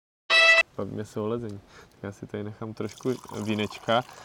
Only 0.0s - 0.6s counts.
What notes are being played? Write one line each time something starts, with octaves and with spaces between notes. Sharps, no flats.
E5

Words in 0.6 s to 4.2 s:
Bavíme se o lezení. Tak já si tady nechám trošku vínečka.